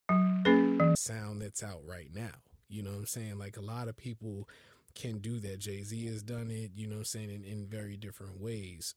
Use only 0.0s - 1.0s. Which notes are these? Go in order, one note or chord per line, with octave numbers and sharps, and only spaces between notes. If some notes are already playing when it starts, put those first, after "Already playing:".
F#3
A#3 C#4 G#4 B4
E3